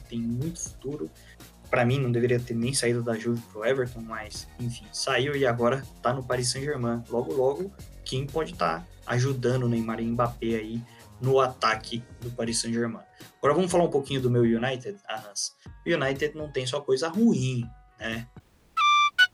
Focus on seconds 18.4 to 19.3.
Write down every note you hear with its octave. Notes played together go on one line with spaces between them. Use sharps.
E6
D6
F#6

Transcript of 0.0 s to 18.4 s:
tem muito futuro. Para mim não deveria ter nem saído da Juve pro Everton, mas enfim, saiu e agora tá no Paris Saint-Germain. Logo logo, Kim pode estar tá ajudando o Neymar e Mbappé aí no ataque do Paris Saint-Germain. Agora vamos falar um pouquinho do meu United, Hans. O United não tem só coisa ruim, né?